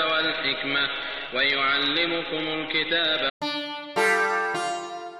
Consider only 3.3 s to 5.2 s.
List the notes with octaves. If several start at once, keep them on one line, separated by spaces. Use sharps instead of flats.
D4
G3 F4 A4
F4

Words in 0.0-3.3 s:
والحكمة ويعلمكم الكتاب